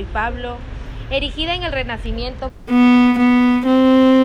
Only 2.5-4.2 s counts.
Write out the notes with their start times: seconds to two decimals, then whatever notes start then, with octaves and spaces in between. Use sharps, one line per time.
2.70 B3
3.19 B3
3.67 C4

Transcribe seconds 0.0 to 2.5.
y Pablo, erigida en el Renacimiento